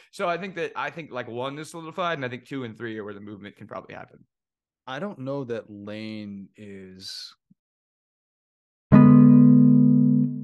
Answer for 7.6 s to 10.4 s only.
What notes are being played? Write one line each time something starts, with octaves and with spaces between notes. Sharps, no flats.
D3 G#3 A#3 B3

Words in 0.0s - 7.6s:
So I think that I think like one is solidified, and I think two and three are where the movement can probably happen. I don't know that Lane is